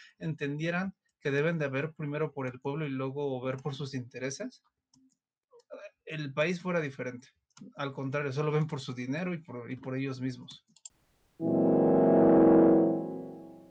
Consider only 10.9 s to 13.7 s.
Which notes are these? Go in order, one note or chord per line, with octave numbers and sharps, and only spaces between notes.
A#2 E3 F#3 G#3 C4 E4